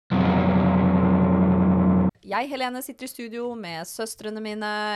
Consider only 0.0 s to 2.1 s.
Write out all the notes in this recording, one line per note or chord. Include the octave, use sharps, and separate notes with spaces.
B1 F2